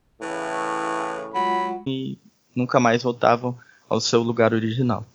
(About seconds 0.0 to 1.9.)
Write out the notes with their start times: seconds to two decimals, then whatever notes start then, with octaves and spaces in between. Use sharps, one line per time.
0.22 A2 C#3 E3
1.35 F#3 G#3 F4 F#5 B5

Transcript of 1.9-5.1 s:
e nunca mais voltavam ao seu lugar original.